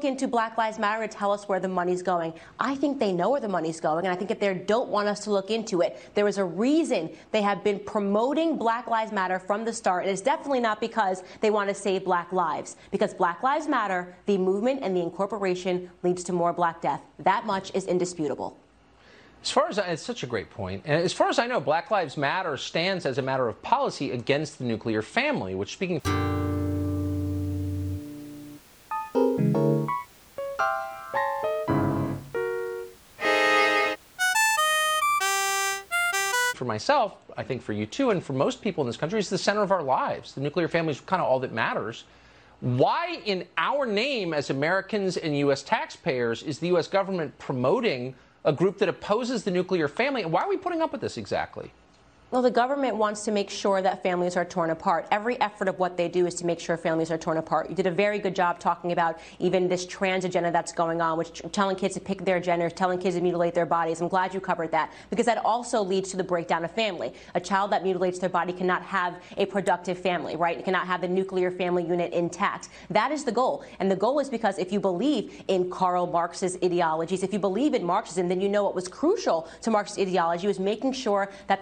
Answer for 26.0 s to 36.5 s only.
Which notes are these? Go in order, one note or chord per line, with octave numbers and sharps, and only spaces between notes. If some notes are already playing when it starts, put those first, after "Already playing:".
F#2 A#2 D3 G4
A5 D#6
C4 G4 G#4 A#4 B4
C#3 E3 G#3
D3 A3 E4 G#4 A#4 C#5
B5 C#6
C#5
E5 G5 C6 D6 E6 F6
C#5 G#5 A5 C6 A#6
A4 D#5
G1 G#2 C#3 E4 B5
F#4 A#4
D#4 G#4 A4 C5 D#5 E5
F#5
A5
D#5
D6
G4
F5
G4
B4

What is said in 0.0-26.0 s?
into Black Lives Matter and tell us where the money's going. I think they know where the money's going, and I think if they don't want us to look into it, there is a reason they have been promoting Black Lives Matter from the start. And it's definitely not because they want to save black lives, because Black Lives Matter, the movement and the incorporation leads to more black death. That much is indisputable. As far as I, it's such a great point, and as far as I know, Black Lives Matter stands as a matter of policy against the nuclear family, which, speaking